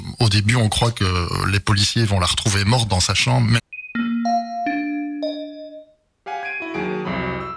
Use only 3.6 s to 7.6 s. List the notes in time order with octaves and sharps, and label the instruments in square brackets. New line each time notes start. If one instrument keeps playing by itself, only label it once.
[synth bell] D#7
A#3
F5
D4
D#5
[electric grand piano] G4 F5 F#5 G#5
G#6 C7 D7 D#7
E4 F#4
D#2 F#3 G#4 D7
C2 F2 F#3 B5
E6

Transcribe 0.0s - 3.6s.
au début, on croit que les policiers vont la retrouver morte dans sa chambre, mais